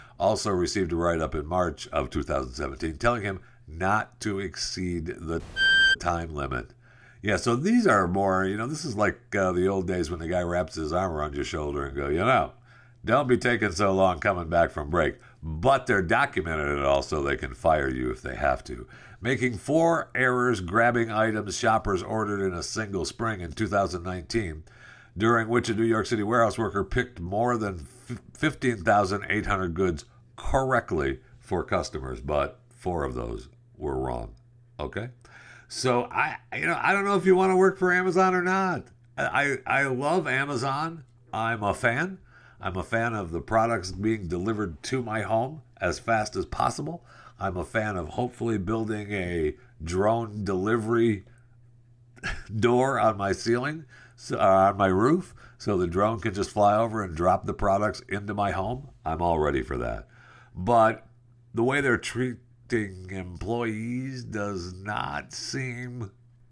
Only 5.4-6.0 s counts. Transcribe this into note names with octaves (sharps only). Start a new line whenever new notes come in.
G6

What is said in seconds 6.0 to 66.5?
time limit. Yeah, so these are more, you know, this is like uh, the old days when the guy wraps his arm around your shoulder and go, you know, don't be taking so long coming back from break but they're documented it all so they can fire you if they have to. Making four errors grabbing items shoppers ordered in a single spring in 2019, during which a New York City warehouse worker picked more than 15,800 goods correctly for customers, but four of those were wrong. Okay? So I you know, I don't know if you want to work for Amazon or not. I I love Amazon. I'm a fan. I'm a fan of the products being delivered to my home as fast as possible. I'm a fan of hopefully building a drone delivery door on my ceiling, uh, on my roof, so the drone can just fly over and drop the products into my home. I'm all ready for that. But the way they're treating employees does not seem,